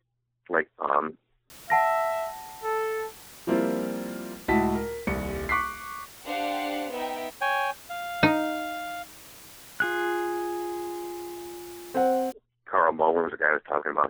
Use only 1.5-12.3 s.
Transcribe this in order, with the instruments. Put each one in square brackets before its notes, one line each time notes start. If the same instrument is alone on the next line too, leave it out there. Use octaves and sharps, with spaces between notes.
[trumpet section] E5 [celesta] F#5 A5 A#6
[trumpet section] A4
[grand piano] F3 G3 A#3 C4 E4 F4
C#2 A2 E4 F#4 A5 B6
A#4
D#1 C2 C#7
C#6 D6 F#6 B6 C7
[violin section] D4 G4 C5 F5 F#5
B3 D#4 E5 G5
[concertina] C#5 G5 G#5
F5
[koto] D#4
[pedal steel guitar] F4 G#4 F#6
[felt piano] C4 F#5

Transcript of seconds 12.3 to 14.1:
Carl Mullins, the guy I was talking about.